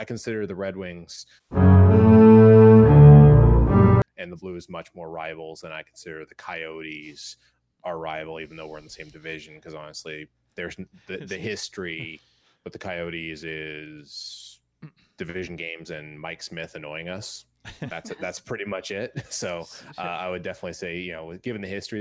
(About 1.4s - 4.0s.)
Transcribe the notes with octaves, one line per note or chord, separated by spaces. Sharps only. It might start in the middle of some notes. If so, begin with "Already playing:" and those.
F#2 C#3
A2 A3
D2 D3
A#1
F#1 A#2 G3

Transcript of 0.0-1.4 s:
consider the Red Wings